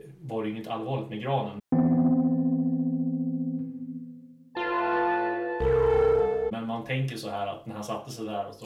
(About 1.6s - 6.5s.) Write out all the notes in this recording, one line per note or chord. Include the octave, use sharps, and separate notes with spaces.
E3 B3 C4
A2 F4 B4 A5
C2 A4 A#4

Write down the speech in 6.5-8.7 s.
Men man tänker så här att när han satte sig där och så...